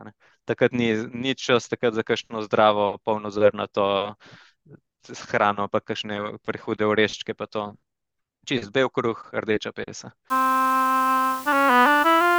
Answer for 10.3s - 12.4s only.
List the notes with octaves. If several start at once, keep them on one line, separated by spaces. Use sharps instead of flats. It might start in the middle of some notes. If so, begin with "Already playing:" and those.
Already playing: C4
D4
C#4
B3
D4
E4
F4